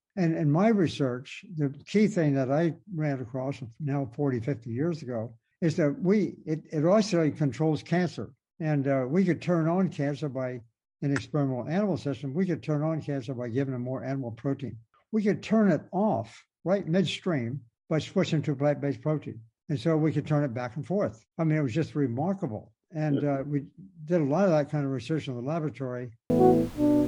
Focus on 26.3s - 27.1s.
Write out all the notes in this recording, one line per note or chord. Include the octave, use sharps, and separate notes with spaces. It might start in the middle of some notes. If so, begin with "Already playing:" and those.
Already playing: A2 E3 B3
F#4
B2 D4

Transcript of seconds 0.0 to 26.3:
And in my research, the key thing that I ran across now 40, 50 years ago is that we, it, it also controls cancer. And uh, we could turn on cancer by an experimental animal system. We could turn on cancer by giving them more animal protein. We could turn it off right midstream by switching to plant based protein. And so we could turn it back and forth. I mean, it was just remarkable. And uh, we did a lot of that kind of research in the laboratory.